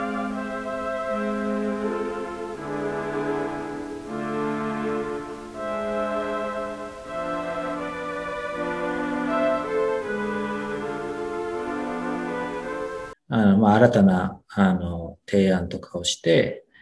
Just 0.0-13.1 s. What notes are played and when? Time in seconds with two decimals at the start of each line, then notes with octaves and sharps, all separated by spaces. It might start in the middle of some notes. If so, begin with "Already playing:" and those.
Already playing: G#3 C4 D5 F5
0.33 C5 E5
1.07 G#3 C4
1.82 F4 A4
2.57 D3 G#3 B3 D4 E4 G#4
4.06 D3 A3 D4 F4 A4
5.55 G#3 D4 C5 E5
7.05 F3 B3 D4 C5 E5
7.80 B4 D5
8.54 F3 B3 D4
9.29 C5 E5
9.66 A4 C5
10.03 D3 G#3 D4 G#4 B4
10.78 F4 A4
11.53 F3 B3 D4
12.27 G#4 B4
12.65 A4 C5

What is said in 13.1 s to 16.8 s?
あの、まあ、新たな、あの、提案とかをして、